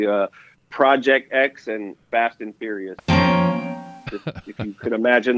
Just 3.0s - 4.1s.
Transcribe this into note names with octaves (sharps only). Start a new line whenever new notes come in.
F3 A#3 C#4 G5